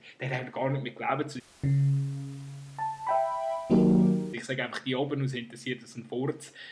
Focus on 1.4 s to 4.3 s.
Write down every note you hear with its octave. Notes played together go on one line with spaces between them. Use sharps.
C#3
A5
E5 G5 B5
D#3 F#3 A#3 D#4 G4 A#4